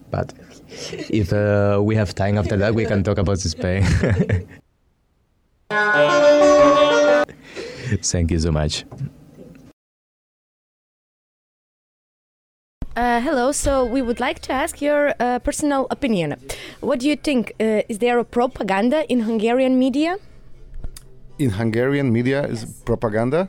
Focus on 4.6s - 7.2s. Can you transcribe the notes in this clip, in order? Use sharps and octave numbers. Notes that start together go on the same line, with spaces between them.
G#3
D3
F4
D4
F#4
C#3
D4
A#4
B3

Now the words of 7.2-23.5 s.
Thank you so much. Uh, hello. So we would like to ask your uh, personal opinion. What do you think? Uh, is there a propaganda in Hungarian media? In Hungarian media is propaganda.